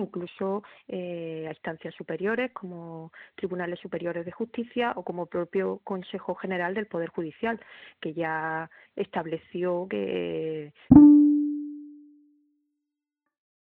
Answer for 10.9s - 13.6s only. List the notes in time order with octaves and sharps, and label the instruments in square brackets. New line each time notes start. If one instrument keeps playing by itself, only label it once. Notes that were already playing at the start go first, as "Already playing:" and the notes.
[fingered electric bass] C4 D4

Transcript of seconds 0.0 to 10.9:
incluso eh, a instancias superiores como tribunales superiores de justicia o como propio Consejo General del Poder Judicial, que ya estableció que